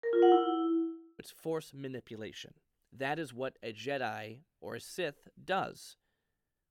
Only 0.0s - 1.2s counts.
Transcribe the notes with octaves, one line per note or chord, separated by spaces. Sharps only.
A#4
F4
F#5
E4